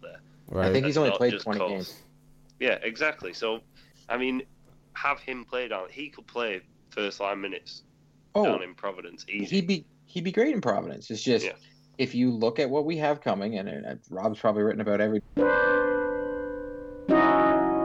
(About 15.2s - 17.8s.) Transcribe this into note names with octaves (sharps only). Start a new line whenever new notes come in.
D4 B4 C5
C#4 D#4 E4 F#4 D#5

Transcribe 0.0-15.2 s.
there. Right. I think he's only played just twenty cause. games. Yeah, exactly. So, I mean, have him play down. He could play first line minutes Oh, down in Providence. Easy. he'd be he'd be great in Providence. It's just Yeah. if you look at what we have coming, and, and Rob's probably written about every